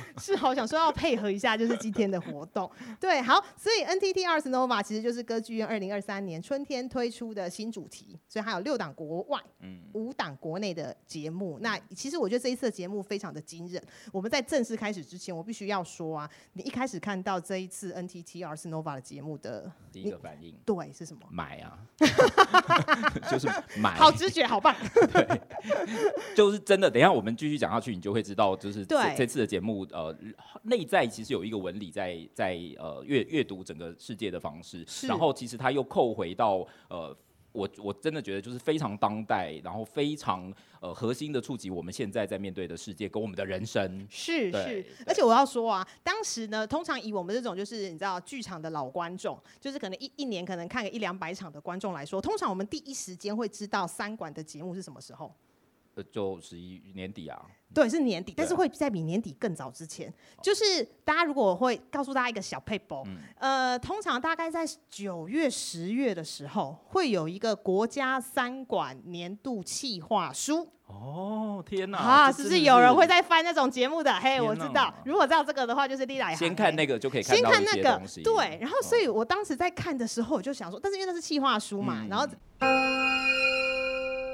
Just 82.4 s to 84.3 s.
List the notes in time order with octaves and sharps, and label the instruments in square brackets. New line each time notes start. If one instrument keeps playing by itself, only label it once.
[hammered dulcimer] C4 [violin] F6 D#7